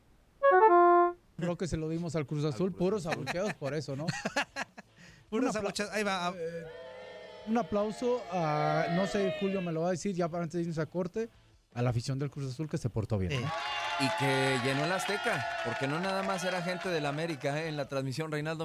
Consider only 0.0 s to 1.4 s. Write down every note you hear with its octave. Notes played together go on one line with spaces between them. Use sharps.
C#5
F#4
A4
F4